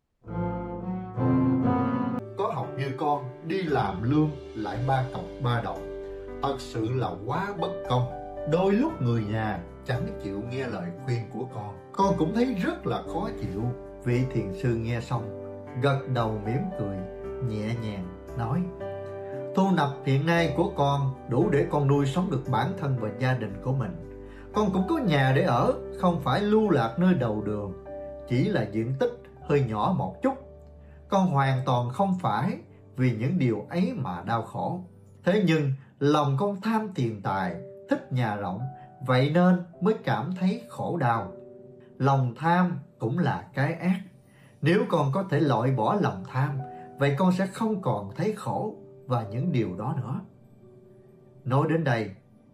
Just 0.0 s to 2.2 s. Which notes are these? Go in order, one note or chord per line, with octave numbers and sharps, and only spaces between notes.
A1 F3
F#3
G1 F2 B2 C4
F#2 A2 C3 A#3 B3